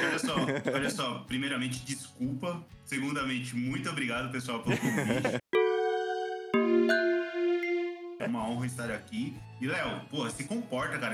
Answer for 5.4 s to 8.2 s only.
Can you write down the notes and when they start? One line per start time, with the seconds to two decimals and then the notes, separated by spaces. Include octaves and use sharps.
5.53 F#4 A4 F#5 G6
6.54 A#3 F4 G4
6.89 E5 F#6 G6
7.63 C7